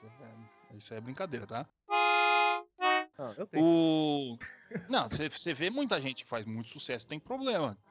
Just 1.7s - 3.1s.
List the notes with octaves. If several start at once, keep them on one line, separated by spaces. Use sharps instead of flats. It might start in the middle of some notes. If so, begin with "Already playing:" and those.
F4 G#4
D#4 F#4